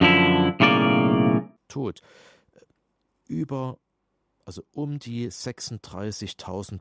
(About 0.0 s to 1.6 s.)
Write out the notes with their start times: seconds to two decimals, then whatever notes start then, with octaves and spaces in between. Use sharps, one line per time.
0.01 F#2 D3 F3 E4
0.60 B1 A2 C#3 A#3 D5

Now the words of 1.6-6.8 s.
tot, über also um die 36.000